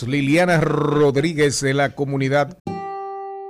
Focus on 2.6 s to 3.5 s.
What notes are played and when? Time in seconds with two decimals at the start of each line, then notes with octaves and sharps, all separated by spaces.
2.67 G4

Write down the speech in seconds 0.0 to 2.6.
Liliana Rodríguez de la comunidad.